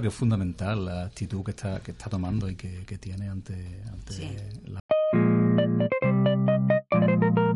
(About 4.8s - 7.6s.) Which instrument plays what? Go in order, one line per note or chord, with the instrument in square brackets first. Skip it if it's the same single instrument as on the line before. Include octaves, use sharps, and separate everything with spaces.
[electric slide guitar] D#5
A#2 F3 G#3
D5
D5
C5
C3 G3 C5
D5
D#5
D#5
A#2 F3 G#3 D5
D5
C5
A#4
A#4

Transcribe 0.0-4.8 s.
que es fundamental la actitud que está, que está tomando y que, tiene ante, la